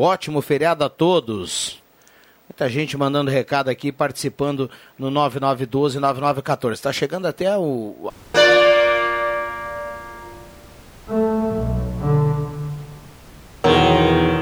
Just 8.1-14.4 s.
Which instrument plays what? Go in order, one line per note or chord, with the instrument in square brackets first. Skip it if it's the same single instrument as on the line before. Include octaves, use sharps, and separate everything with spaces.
[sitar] A#3 F4 D5
[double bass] A3
B1
D3
[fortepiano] B1 [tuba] E2 [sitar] D#3 [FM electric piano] A#4 C#5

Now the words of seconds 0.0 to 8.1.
Ótimo feriado a todos. Muita gente mandando recado aqui, participando no 9912-9914. Está chegando até o,